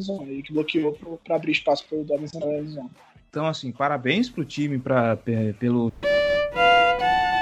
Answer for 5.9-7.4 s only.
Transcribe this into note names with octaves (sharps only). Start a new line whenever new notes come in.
D5
B4 F5
F#5 A5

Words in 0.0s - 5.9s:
zona. Ele que bloqueou para abrir espaço para o Dobbins entrar na zona. Então, assim, parabéns pro time pra, pelo